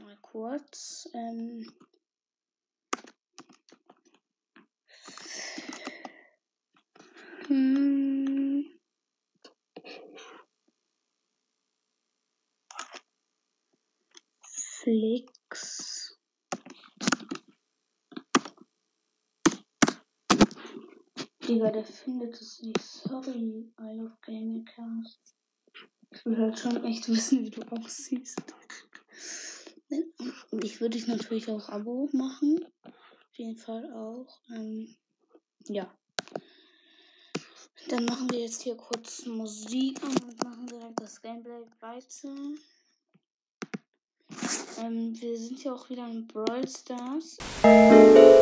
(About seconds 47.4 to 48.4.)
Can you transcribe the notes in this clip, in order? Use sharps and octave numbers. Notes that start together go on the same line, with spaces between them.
A3 A#4 D#5 E5 G#5 C7
B3 D4 F#4 G#4 A4
G#4 B4 C5 E5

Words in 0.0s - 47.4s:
mal kurz. Ähm, Flix. Digga, der findet es nicht. Sorry, I love Gamecast. Ich will halt schon echt wissen, wie du aussiehst. Ich würde dich natürlich auch Abo machen. Auf jeden Fall auch. Ähm, ja. Dann machen wir jetzt hier kurz Musik und machen direkt das Gameplay weiter. Ähm, wir sind ja auch wieder in Brawl Stars.